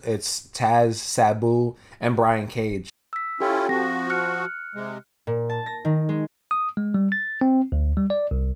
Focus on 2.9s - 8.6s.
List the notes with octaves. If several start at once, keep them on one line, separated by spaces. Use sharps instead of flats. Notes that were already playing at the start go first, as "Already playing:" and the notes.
E6 B6
C#4 E4 F4 G4 A4 G5
F3 C4 F#4 A#6
F6 F#6 C#7
C3 G#3
A#2
A5
A#6
D#3
G#3
D#6
G#3
G3
A6
C4
D2
G3
D5
C2